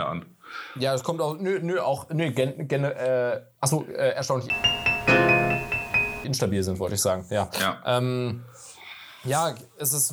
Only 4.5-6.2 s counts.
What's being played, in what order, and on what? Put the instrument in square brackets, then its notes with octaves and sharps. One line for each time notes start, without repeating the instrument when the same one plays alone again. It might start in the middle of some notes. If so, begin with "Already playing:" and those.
Already playing: [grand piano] E7
F7
E7
[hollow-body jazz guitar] C3 E3 G#3 C4 F4 [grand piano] D#7
[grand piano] D#7
E7
E7
D#7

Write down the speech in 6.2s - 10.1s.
instabil sind, wollte ich sagen, ja. ja. Ähm, Ja, es ist